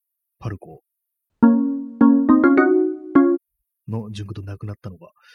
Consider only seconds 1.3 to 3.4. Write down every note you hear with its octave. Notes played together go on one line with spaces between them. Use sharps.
A#3 C#4
A#3 C#4
C4 D#4
C#4 F4
D#4 F#4
C#4 F4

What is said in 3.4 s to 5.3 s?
の純駆動なくなったのが